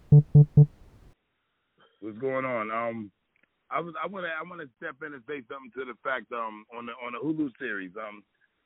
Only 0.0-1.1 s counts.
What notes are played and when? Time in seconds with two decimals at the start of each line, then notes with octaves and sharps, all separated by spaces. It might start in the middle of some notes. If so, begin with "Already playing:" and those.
0.12 D3
0.35 D3
0.57 D3